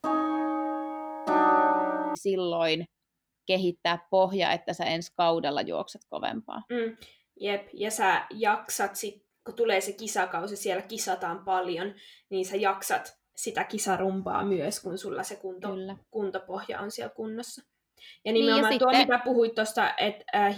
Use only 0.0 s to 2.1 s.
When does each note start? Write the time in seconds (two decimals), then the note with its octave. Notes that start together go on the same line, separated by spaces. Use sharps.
0.04 D#4 C#5 G#5
1.27 F#3 D4 D#4 G4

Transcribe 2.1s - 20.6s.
silloin kehittää pohja, että sä ensi kaudella juokset kovempaa. Mm, jep, ja sä jaksat sit, kun tulee se kisakausi, siellä kisataan paljon, niin sä jaksat sitä kisarumpaa myös, kun sulla se kunto, kuntopohja on siellä kunnossa. Ja nimenomaan niin ja tuo, sitten... mitä puhuit tuosta, että äh,